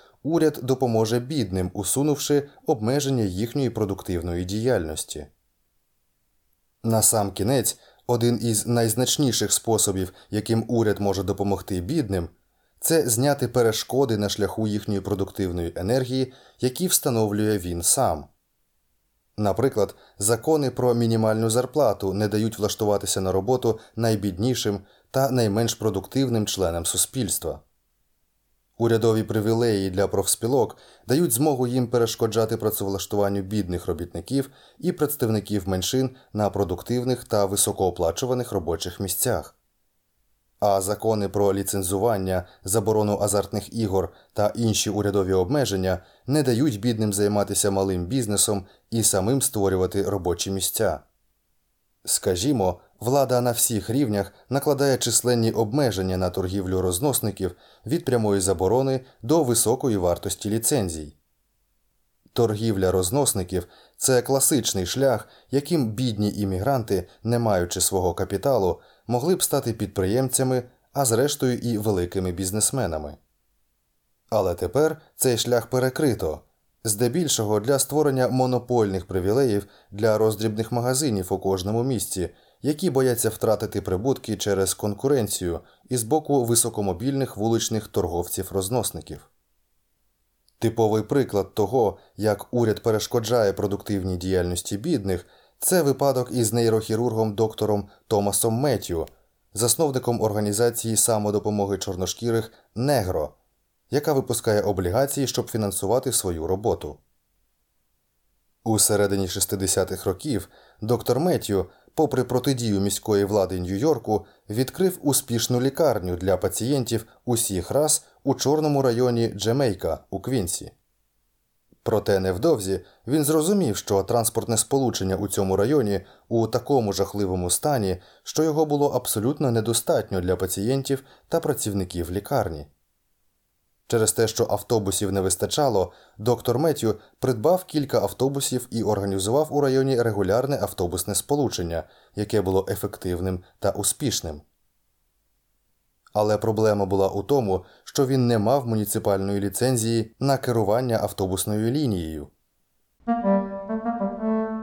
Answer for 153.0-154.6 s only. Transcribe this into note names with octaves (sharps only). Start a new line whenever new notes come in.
A#3
G3
A3
A#3
G3
A3